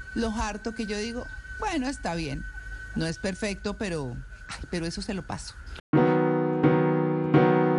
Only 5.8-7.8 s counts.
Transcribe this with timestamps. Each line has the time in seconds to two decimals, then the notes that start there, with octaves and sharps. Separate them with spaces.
5.93 D#3 F#3 B3
6.63 D#3 F#3 B3
7.34 D#3 F#3 B3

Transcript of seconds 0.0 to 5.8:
lo harto que yo digo? Bueno, está bien. No es perfecto, pero, ay, pero eso se lo paso.